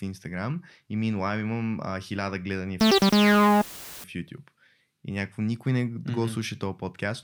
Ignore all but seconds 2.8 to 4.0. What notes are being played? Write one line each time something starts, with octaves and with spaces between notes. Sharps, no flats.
A3
G4
G3
G#3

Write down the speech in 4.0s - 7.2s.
в YouTube. И някакво никой не го Мгм. слуша този подкаст,